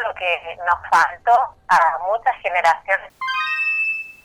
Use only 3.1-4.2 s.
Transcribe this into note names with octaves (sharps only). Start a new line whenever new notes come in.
C6
G6
D#6
A#6
E7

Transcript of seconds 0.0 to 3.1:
lo que nos faltó a muchas generaciones